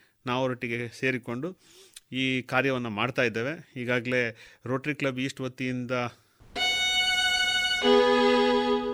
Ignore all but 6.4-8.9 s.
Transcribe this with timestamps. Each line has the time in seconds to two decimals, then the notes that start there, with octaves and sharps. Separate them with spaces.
6.58 F#5
7.82 B3 G#4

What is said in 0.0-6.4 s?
ನಾವರೊಟ್ಟಿಗೆ ಸೇರಿಕೊಂಡು ಈ ಕಾರ್ಯವನ್ನು ಮಾಡ್ತಾ ಇದ್ದೇವೆ. ಈಗಾಗಲೇ ರೋಟ್ರಿ ಕ್ಲಬ್ ಈಸ್ಟ್ ವತಿಯಿಂದ